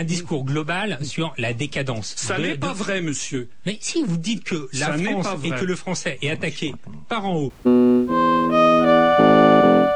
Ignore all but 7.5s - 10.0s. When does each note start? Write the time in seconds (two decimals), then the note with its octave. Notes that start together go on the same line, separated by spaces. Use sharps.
7.66 B2
8.10 E2 C5
8.52 D#5
8.84 D5 F#5
9.18 G#1
9.62 F1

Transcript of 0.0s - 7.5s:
discours global sur la décadence. Ça n'est de- pas vrai, monsieur. Mais si vous dites que la France pas et que le français est attaqué par en haut